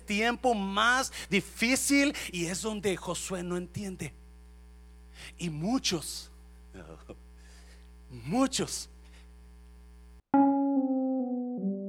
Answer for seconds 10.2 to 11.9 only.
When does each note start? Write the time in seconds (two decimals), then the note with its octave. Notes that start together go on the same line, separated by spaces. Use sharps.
10.34 C#4
10.76 C4
11.20 B3
11.58 F#3
11.62 G3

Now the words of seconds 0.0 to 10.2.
tiempo más difícil y es donde Josué no entiende. Y muchos, muchos,